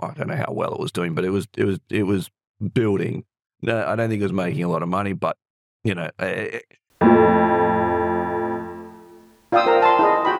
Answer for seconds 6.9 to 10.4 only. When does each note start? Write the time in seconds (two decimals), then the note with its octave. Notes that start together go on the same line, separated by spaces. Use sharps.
7.01 F2 A2 F3
9.52 F4 D5 F5 G5 D#6 E6
9.66 A#4 C5 A#5
9.82 A5 C6
9.99 E4 G#4 D#5
10.25 F#4 G5 B5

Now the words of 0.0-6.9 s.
I don't know how well it was doing, but it was it was it was building. No, I don't think it was making a lot of money, but you know, uh,